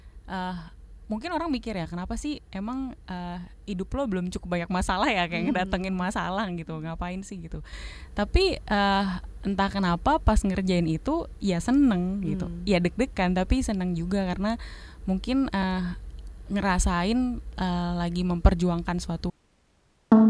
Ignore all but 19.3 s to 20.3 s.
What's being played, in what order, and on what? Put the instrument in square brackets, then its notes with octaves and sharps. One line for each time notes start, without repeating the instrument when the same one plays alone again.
[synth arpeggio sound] A3